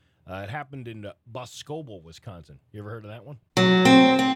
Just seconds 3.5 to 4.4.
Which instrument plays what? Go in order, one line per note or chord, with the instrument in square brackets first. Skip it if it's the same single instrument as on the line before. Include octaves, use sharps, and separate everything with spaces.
[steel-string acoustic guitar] F#3
C4
C4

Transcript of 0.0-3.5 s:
Uh, it happened in uh, Boscobel, Wisconsin. You ever heard of that one?